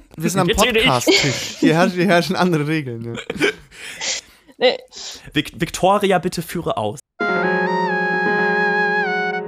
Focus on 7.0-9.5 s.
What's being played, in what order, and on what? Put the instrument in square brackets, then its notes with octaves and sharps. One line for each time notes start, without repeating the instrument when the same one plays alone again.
[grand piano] G#3 [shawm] F5
[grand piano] F#3
F3
[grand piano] F#3 [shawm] G#5
[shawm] A#5
G#5
[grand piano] F#3
G#3
F#3
[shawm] F#5
F#5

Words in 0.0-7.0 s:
Wir sind am Podcast-Tisch. Hier herrschen, andere Regeln. Ne? Nee. Victoria, bitte führe aus.